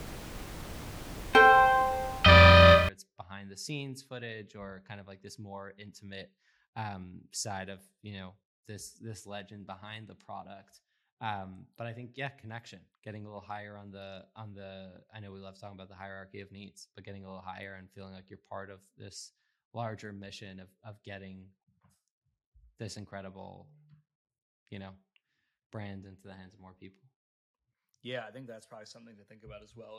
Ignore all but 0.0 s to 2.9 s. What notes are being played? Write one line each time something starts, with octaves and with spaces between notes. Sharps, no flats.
A4 C5 G5
F2 G3 D5 D#5